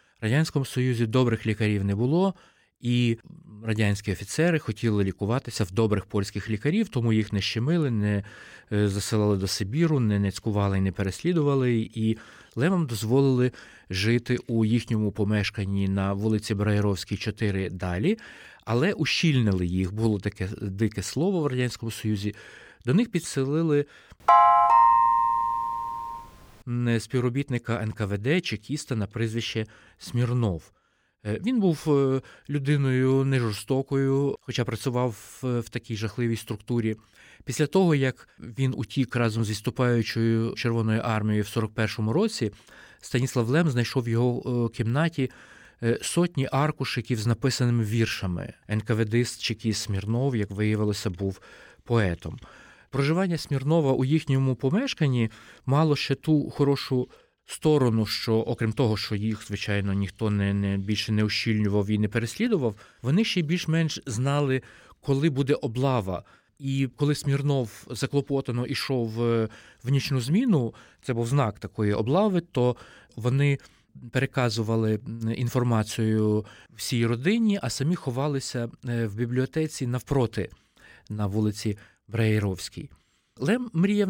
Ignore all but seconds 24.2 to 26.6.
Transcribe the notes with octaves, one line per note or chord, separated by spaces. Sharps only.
F5 G#5 C6 E6
A#5 C6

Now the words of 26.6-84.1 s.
співробітника НКВД чекіста на прізвище Смірнов. Е, він був е, людиною не жорстокою, хоча працював в такій жахливій структурі. Після того, як він утік разом зі ступаючою Червоною армією в 41-му році, Станіслав Лем знайшов в його е, кімнаті сотні аркушиків з написаними віршами. НКВДист Чекіс Смірнов, як виявилося, був поетом. Проживання Смірнова у їхньому помешканні мало ще ту хорошу сторону, що, окрім того, що їх, звичайно, ніхто не, не більше не ощільнював і не переслідував, вони ще більш-менш знали, коли буде облава. І коли Смірнов заклопотано ішов е, в нічну зміну, це був знак такої облави, то вони переказували інформацію всій родині, а самі ховалися е, в бібліотеці навпроти на вулиці Браєровській. Лем мріяв